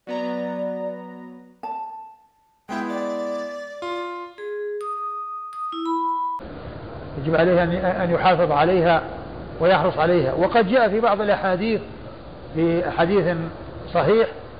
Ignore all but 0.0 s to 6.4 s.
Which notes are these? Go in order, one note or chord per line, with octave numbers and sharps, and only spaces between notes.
F#3 B3 D5 A#5
A5
G#3 B3 E4 G5
D5
F4
G#4
D#6
D#6
E4
B5